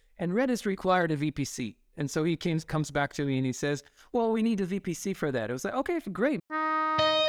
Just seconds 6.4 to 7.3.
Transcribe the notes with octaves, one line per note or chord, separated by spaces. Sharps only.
D#4
D#5